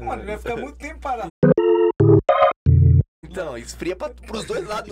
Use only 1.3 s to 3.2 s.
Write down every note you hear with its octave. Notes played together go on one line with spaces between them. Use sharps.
D#3 F#3 B3 G#4 B4 C5
F4 A4 A#5
A2 D3 E4 G4 G#4
C#5 D#5 F5 F#5 C6 D#6
F2 B2 D3